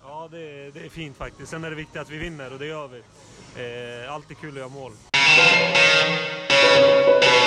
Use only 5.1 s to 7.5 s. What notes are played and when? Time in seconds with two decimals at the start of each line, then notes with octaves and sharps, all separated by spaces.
5.14 C#3
5.26 D#3
5.37 F3 B4
5.51 B4
5.56 C#5
5.75 D#3 C#5
6.50 C#3 C#5
6.62 B4
6.75 C#5
6.88 C#5
7.07 B4
7.22 C#3
7.26 B2 B4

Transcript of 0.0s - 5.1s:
Ja, det, det är fint faktiskt. Sen är det viktigt att vi vinner och det gör vi. Eh, alltid kul att göra mål.